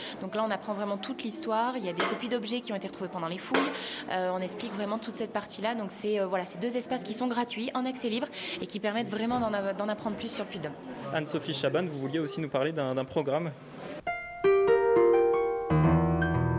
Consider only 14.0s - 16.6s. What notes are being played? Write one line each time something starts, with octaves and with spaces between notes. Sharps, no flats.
F5
G4
A#4
F4
G5
C#6
D#2
E2
G6
B2